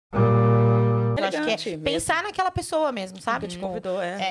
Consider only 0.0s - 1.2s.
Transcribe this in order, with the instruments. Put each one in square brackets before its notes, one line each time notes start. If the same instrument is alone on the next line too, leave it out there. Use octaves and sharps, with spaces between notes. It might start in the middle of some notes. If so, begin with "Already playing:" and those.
[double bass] A#2 G3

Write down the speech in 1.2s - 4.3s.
eu acho que Elegante é mesmo. pensar naquela pessoa mesmo, sabe? Porque te convidou, é.